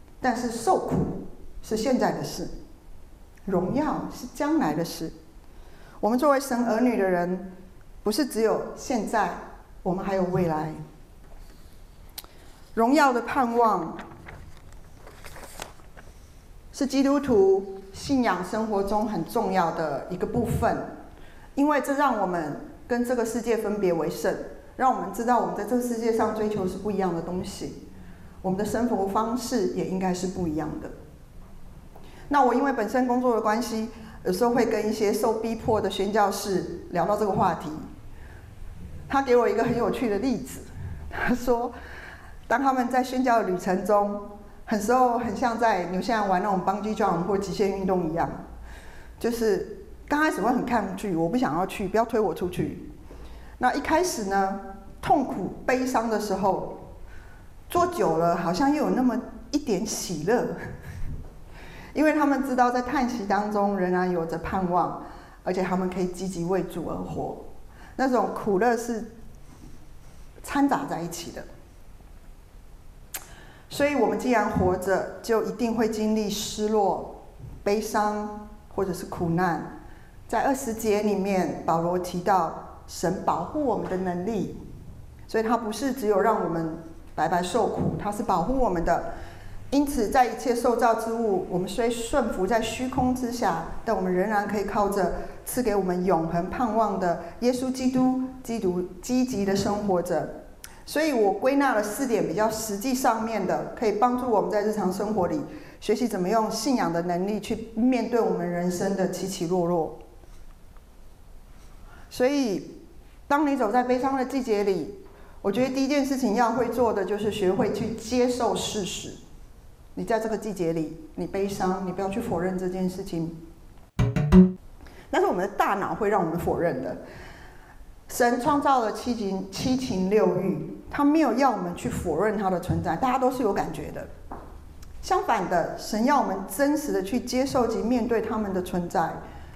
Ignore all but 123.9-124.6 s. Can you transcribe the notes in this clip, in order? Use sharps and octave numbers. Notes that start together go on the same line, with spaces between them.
C#3
D3
F#3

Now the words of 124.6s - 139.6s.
但是我们的大脑会让我们否认的。神创造了七情七情六欲，他没有要我们去否认它的存在，大家都是有感觉的。相反的，神要我们真实的去接受及面对他们的存在，